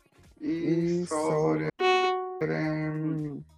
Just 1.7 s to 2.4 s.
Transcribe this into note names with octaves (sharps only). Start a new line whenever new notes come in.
F#4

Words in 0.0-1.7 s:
Y Y sobre.